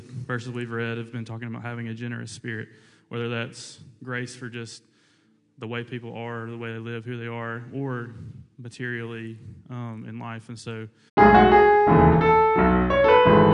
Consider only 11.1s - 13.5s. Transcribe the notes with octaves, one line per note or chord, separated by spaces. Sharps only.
B1 A2 G#3 G#4
F#4
G#4
E1 D#2 C#3 E3 A3
A4
B1 B2 F#3
C#5
A4
B4
G#1 G#2 E3 A3